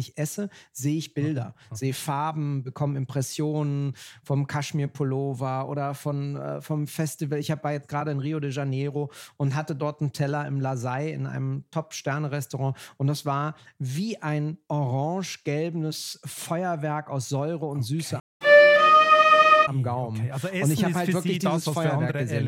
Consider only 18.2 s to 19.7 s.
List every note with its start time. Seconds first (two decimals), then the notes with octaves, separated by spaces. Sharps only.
18.43 D5
18.80 D#5